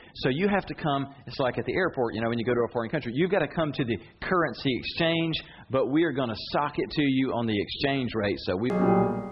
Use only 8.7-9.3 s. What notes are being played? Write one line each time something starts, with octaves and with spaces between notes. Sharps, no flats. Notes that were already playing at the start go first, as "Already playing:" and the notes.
Already playing: B1 G#4
A#2 G3